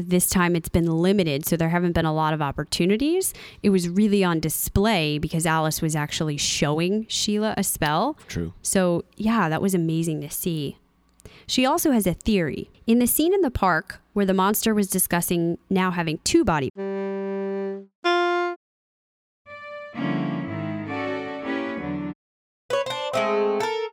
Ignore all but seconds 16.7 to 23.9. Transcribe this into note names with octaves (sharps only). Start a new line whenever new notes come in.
G3
F4
D5
D3 F3 G3 A#3 C#4 E4
G#2 D#3 G#3 E4
C#4 F#4 A4 D5
A#3 C#4 E4 G4 B4 C#5
E2 D3 F#3 D4
B4 C#5
D4 C5
G#3 A3 C4
A4 A#4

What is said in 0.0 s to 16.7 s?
This time it's been limited, so there haven't been a lot of opportunities. It was really on display because Alice was actually showing Sheila a spell. True. So, yeah, that was amazing to see. She also has a theory. In the scene in the park where the monster was discussing now having two body